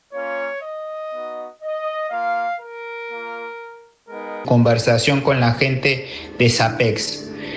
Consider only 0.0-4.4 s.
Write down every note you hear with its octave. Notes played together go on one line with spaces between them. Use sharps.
A#3 C#4 F4 C#5
D#5
B3 D#4 F#4
D#5
A#3 F4 F5
A#4
A#3 F4
G#3 B3 D#4 A#4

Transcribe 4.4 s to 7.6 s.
conversación con la gente de SAPEX.